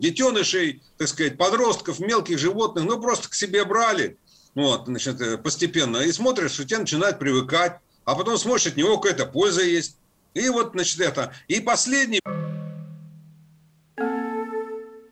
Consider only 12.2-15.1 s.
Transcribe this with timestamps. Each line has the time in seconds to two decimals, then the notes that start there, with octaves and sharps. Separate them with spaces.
12.26 D#3 E3 G3
13.98 A#3 C4 A4